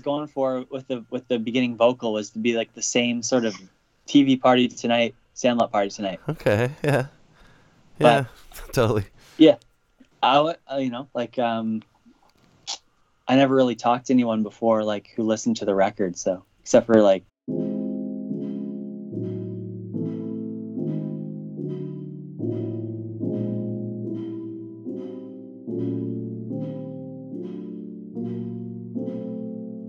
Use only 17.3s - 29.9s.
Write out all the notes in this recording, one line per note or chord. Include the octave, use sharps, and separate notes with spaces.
C3 E3 G#3 C4 F4
C#3 F3 G#3 C4
A2 F#3 B3 D#4
C3 E3 A3
D#3 G#3 C4 F4
D3 F#3 B3 D#4 F#4
A2 F3 A#3 D#4 F#4
A#2 F3 G#3 C4 D#4
G3 B3 E4
G3 C4 D#4 F#4
A#2 F#3 A3 C#4
C3 D#3 G3 C4
F#3 A3 D4 F4
A#2 F#3 A#3
B2 F#3 A3 C4